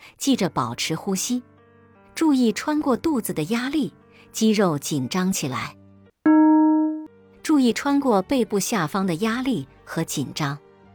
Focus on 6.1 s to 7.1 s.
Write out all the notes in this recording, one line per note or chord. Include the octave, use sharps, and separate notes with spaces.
D#4